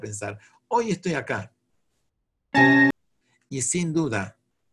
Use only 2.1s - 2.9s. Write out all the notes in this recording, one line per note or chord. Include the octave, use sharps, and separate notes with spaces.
C3 C#4 G#5 A5 A#6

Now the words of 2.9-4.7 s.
Y sin duda